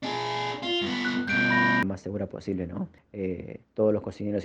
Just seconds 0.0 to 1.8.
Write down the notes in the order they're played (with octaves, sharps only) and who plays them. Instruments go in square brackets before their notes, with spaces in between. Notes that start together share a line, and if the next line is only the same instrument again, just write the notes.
[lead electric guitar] D4 G#4
F4
G2 B3
[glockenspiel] F#6
[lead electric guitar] G2 B2 [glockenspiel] G6 D7
[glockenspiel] B5 A#6